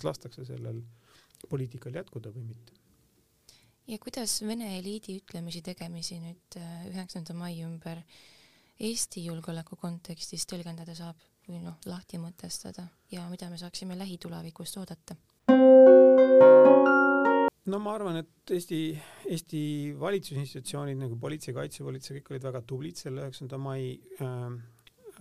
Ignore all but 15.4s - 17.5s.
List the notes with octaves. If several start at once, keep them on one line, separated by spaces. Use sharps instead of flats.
C4
F#4
C5
D#3
C#4
F6
A#4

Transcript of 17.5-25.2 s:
no ma arvan, et Eesti, Eesti valitsusinstitutsioonid nagu politsei, kaitsepolitsei, kõik olid väga tublid selle üheksanda mai äh,